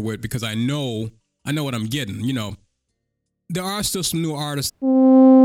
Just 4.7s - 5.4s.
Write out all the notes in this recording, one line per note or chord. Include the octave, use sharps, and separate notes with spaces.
C4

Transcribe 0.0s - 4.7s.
with because I know I know what I'm getting. You know, there are still some new artists